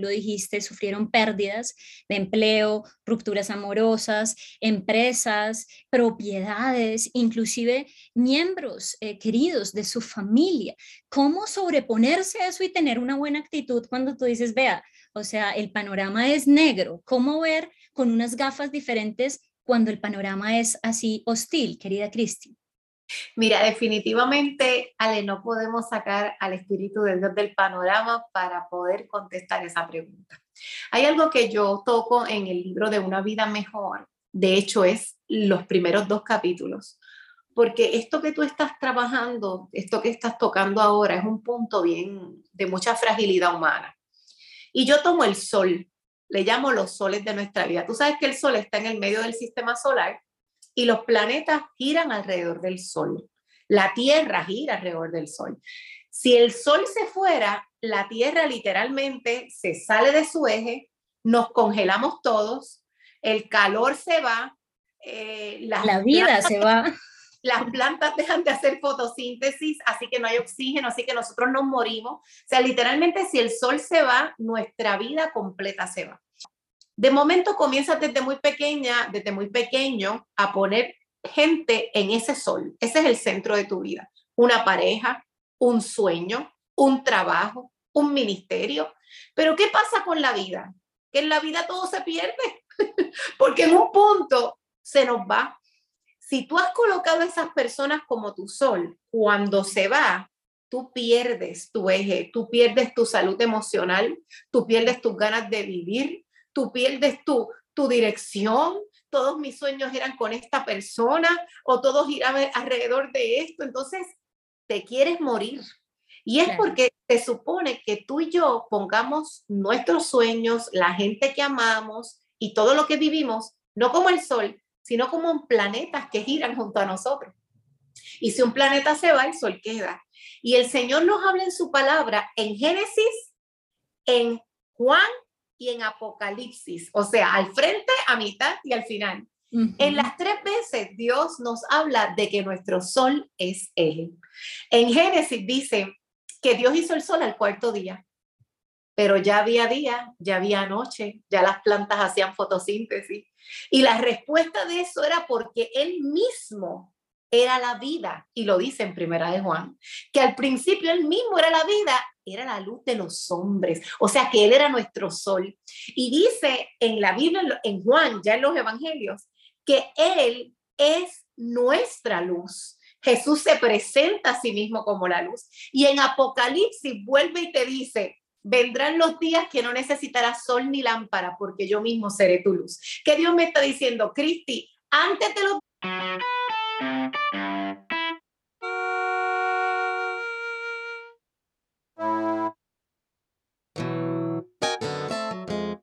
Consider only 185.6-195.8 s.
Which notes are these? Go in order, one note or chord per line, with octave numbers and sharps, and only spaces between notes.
F#3
F#3
B4
A4
C3
D5
G2
E4
F#4 A#4
A2 E4
B2 E3 F#3
F#4 A#4 D#5 G5 G#5
F#2 D3 D#3 B3 A4
A3 C4 E5 A5
F#3
F2 G#3